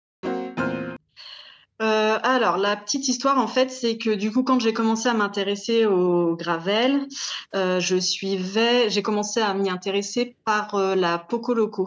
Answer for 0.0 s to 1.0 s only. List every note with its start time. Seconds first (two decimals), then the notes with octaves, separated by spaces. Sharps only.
0.23 F#3 A#3 C4 F#4
0.57 E2 A#2 C4 C5 F6 F#6